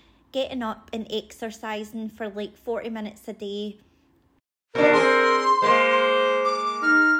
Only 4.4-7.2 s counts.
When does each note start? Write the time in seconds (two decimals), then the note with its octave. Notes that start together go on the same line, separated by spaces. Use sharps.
4.75 A#2 D4 A#4
4.93 C4 G#4 C6
5.62 G#3 A#3 C5
6.45 D6
6.82 D#4 F6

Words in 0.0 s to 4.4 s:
getting up and exercising for like 40 minutes a day,